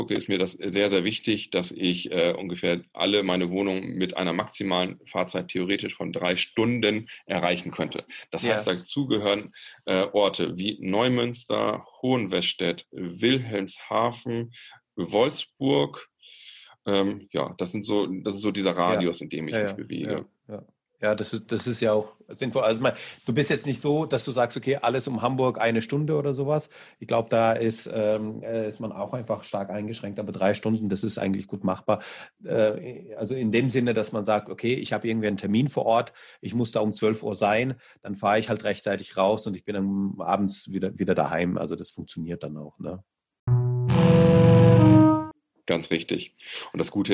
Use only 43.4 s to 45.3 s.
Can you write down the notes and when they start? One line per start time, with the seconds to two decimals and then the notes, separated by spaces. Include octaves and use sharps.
43.47 B2
43.89 C#2 F#2 E3
44.36 A#2
44.78 D#4